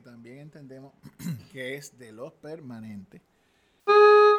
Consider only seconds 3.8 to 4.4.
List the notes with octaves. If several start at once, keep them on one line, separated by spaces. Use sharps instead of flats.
G#4